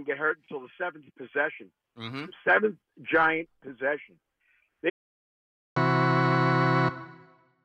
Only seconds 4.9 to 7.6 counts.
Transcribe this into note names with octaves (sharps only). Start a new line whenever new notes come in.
C3 E3 F#4 B5 C#6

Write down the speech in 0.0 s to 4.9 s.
get hurt until the seventh possession, mm-hmm. seventh giant possession. They